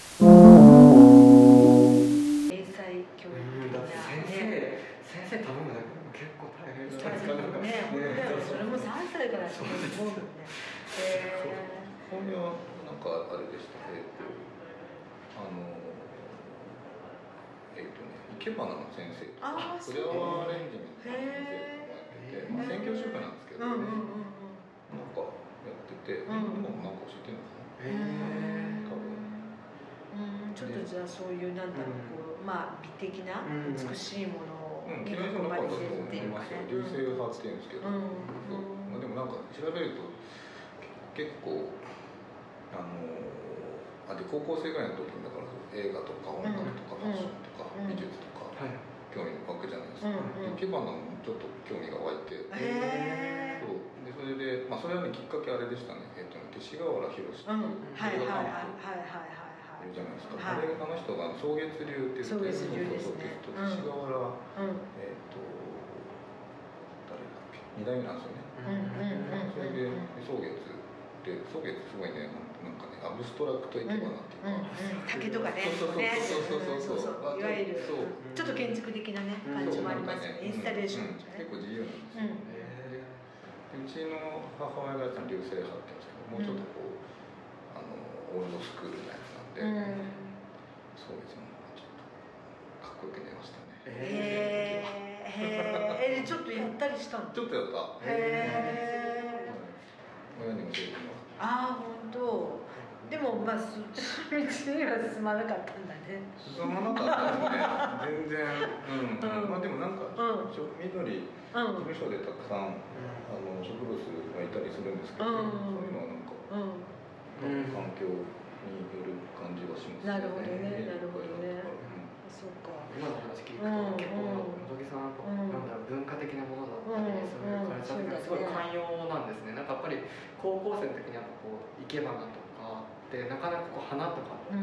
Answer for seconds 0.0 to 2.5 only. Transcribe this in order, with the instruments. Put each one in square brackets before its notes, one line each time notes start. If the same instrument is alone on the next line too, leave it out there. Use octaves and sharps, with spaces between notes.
[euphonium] F3 [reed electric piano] G#3
[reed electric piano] A3
[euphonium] D3
[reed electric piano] B3
[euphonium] B2 [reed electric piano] C#4
[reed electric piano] D4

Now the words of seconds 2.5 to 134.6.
英才教育先生、ね先生頼むだけ結構大変じゃないですか。ね本当だよそれも3歳からそうすごいもんね。へこれはなんかあれでしたえっ、とあのえっ、とね生け花の先生とか。フレアアレンジメントの先生とかやってて、まあ、専業主婦なんですけど、えうんうんうんうん。なんかやってて、うん今もなんか教えてるのかな？へ多分うんちょっとじゃあそういうなんだろうこうまあ美的なうん。美しいものをうん、に嫌いじゃ囲まれなかったと思てるっていうかね。流星派っていうんですけど、まあ、でもなんか調べると結構あのあで高校生ぐらいの時にだから映画とか音楽とかファッションとかうん。美術とかはい。興味ばっかじゃないですか、うんうん。でケバナもちょっと興味が湧いて、そう。でそれで、まあ、それはねきっかけあれでしたね、えっとね、勅使河原宏っていううん。はいはるじゃないですか、はい。あれあの人が草月流って言って草月流で勅使河原、はいえっ、と誰だっけ？二代目なんですよね、うんうんうんそれで草月って草月すごいねなんかねアブストラクト生け花っていうか、うんうん竹とかね。そうそうねそうそう。そうそうそういわゆるそう。ちょっと建築的なね感じもありますよねインスタレーション。ね結構自由なんですよ、うん。へうちの母親が流星派って言うんですけどもうちょっとこう、あのオールドスクールなやつな。んで、うん。そうですね。ちょっとかっこよく見えましたね。へえへえでちょっとやったりしたの？ちょっとやった。へえ親に教えてもああ本当。でもまあそっちの道には進まなかったんだね。進まなかったですね。全然。うん、うん。まあでもなんか、うん。植緑うん。事務所でたくさんあの植物がいたりするんですけど、うん。そういうのはなんかうんうん。環境による感じがしますなるほどねなるほどね。うん。そうか。今の話聞くと、うん結構本木さん。う、うん。なんだろう文化的なものだったり、うんそういうカルチャー的なすごい寛容なんですね。なんかやっぱり高校生の時にやっぱこう生け花とかってなかなかこう花とか、うん。